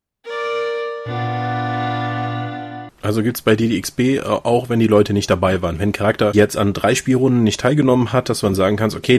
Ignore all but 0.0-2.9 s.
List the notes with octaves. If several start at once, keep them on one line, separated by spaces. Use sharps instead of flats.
A#4 D5
A#2 B3 D4 F4